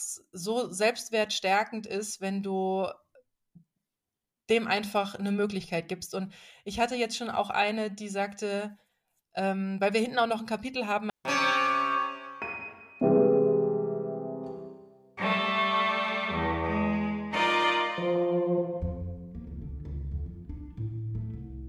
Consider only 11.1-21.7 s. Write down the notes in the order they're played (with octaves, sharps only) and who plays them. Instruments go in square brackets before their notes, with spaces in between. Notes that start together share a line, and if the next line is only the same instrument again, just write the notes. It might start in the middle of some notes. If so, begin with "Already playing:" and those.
[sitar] C3 C#4
[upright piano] D#7
C3 E3 G3 G#3
[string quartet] G3 A3
E2
G#3
D#4 F4 A#4 D5 D#5
[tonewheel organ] F3
[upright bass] F2
A#3
C#2
D3
C#2
F2
F3
D4
A2
A3
C2